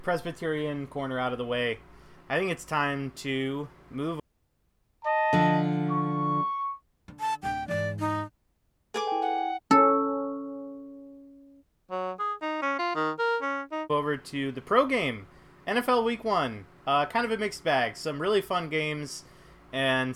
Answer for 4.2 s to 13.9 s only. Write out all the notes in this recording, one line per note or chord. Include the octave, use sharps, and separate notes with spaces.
D#5 A5
D3 F3
C#6
D3
A5
D1 D3 G5
E2 G#2 D5
D#4
G#4 A4 B4 G#5 D6
E4 G5
F#5
C#4 A4
F#3
G#4
D#4
C#4
F4
D#3
A#4
C#4
D#4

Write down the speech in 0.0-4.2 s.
Presbyterian corner out of the way, I think it's time to move